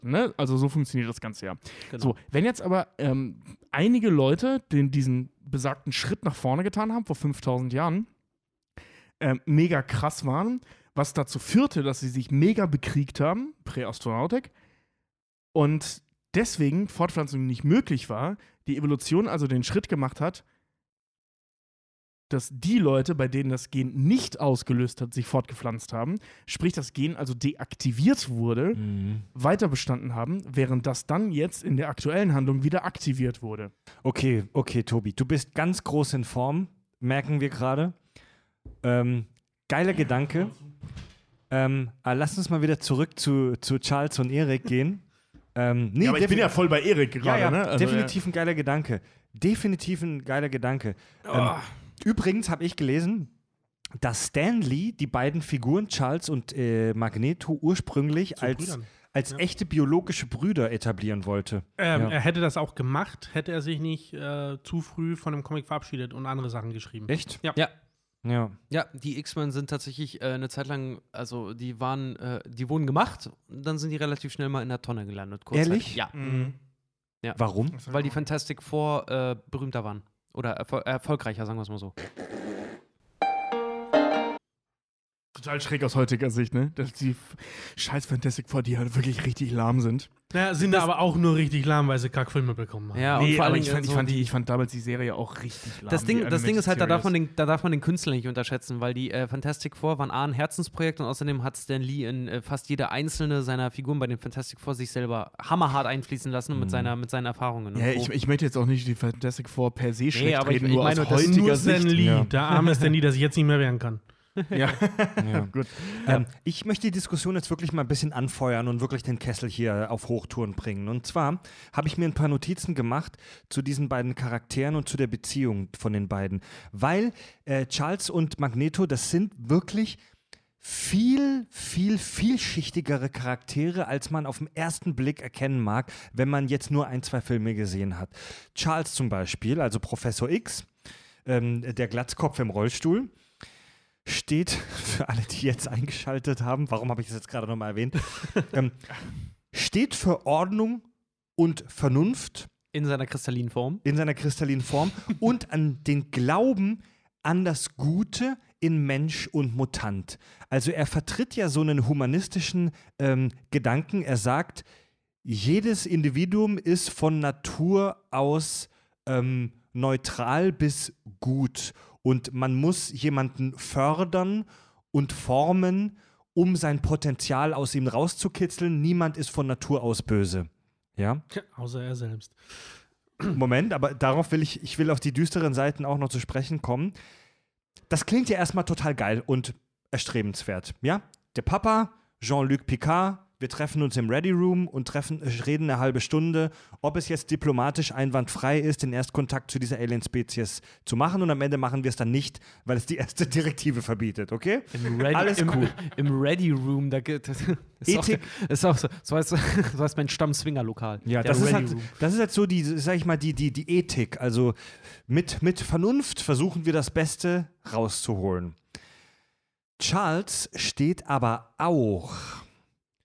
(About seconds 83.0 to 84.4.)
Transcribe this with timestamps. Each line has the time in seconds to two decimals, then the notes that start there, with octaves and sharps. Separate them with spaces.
83.22 G5
83.52 A#3
83.93 C4 D4 G#4 D#5 F5
84.11 A#3 A#4 G5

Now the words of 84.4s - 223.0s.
Total schräg aus heutiger Sicht, ne? Dass die scheiß Fantastic Four, die halt wirklich richtig lahm sind. Ja, sind aber auch nur richtig lahm, weil sie Kackfilme bekommen haben. Ja, nee, und vor aber allem ich fand, ich, so fand die, ich fand damals die Serie auch richtig lahm. Das Ding, das Ding ist halt, da darf, man den, da darf man den Künstler nicht unterschätzen, weil die äh, Fantastic Four waren A, ein Herzensprojekt und außerdem hat Stan Lee in äh, fast jede einzelne seiner Figuren bei den Fantastic Four sich selber hammerhart einfließen lassen mit, seiner, mit seinen Erfahrungen. Ja, ich, ich möchte jetzt auch nicht die Fantastic Four per se schlecht aber ich- reden, ich nur meine, aus das heutiger Nur Stan Sicht. Lee, Ja. der arme Stan Lee, der sich jetzt nicht mehr wehren kann. Ja. Ja. Gut. Ähm, ich möchte die Diskussion jetzt wirklich mal ein bisschen anfeuern und wirklich den Kessel hier auf Hochtouren bringen. Und zwar habe ich mir ein paar Notizen gemacht zu diesen beiden Charakteren und zu der Beziehung von den beiden. Weil äh, Charles und Magneto, das sind wirklich viel, viel, vielschichtigere Charaktere, als man auf den ersten Blick erkennen mag, wenn man jetzt nur ein, zwei Filme gesehen hat. Charles zum Beispiel, also Professor X, ähm, der Glatzkopf im Rollstuhl, steht, für alle, die jetzt eingeschaltet haben, warum habe ich das jetzt gerade nochmal erwähnt, ähm, steht für Ordnung und Vernunft in seiner kristallinen Form. in seiner kristallinen Form und an den Glauben an das Gute in Mensch und Mutant. Also er vertritt ja so einen humanistischen ähm, Gedanken. Er sagt, jedes Individuum ist von Natur aus ähm, neutral bis gut und man muss jemanden fördern und formen, um sein Potenzial aus ihm rauszukitzeln. Niemand ist von Natur aus böse. Ja? Außer er selbst. Moment, aber darauf will ich, ich will auf die düsteren Seiten auch noch zu sprechen kommen. Das klingt ja erstmal total geil und erstrebenswert, ja? Der Papa, Jean-Luc Picard, wir treffen uns im Ready Room und treffen, reden eine halbe Stunde, ob es jetzt diplomatisch einwandfrei ist, den Erstkontakt zu dieser Alien-Spezies zu machen und am Ende machen wir es dann nicht, weil es die erste Direktive verbietet, okay? Im Ready, Alles im, cool. Im Ready Room, da gibt es. Ist auch, Ethik. ist auch so, so heißt, so heißt mein Stamm-Swinger-Lokal. Ja, das ist, halt, das ist halt so die, sag ich mal, die, die, die Ethik. Also mit, mit Vernunft versuchen wir das Beste rauszuholen. Charles steht aber auch